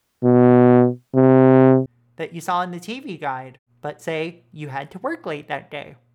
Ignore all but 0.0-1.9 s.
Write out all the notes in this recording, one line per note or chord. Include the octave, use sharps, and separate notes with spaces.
B2
C3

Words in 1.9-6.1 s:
that you saw in the TV guide, but say you had to work late that day.